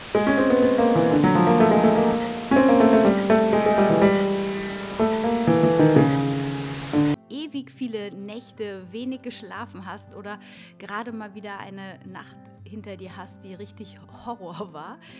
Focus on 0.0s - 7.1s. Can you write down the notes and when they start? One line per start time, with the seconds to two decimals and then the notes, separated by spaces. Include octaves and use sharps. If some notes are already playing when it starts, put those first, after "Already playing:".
0.15 G#3
0.27 C#4
0.38 C4
0.50 B3
0.62 B3
0.78 A#3
0.96 E3
1.11 D3
1.24 F#3
1.35 F3
1.47 A#3
1.60 A3
1.71 G#3
1.84 A3
1.96 A#3
2.51 C#4
2.56 C4
2.68 A#3
2.80 A3
2.93 A3
3.05 G3
3.30 A3
3.53 G#3
3.66 G#3
3.78 G3
3.90 E3
4.02 G3
4.99 A3
5.24 A#3
5.47 E3
5.63 E3
5.79 D#3
5.96 C#3
6.93 D3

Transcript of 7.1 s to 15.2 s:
ewig viele Nächte wenig geschlafen hast oder gerade mal wieder eine Nacht hinter dir hast, die richtig Horror war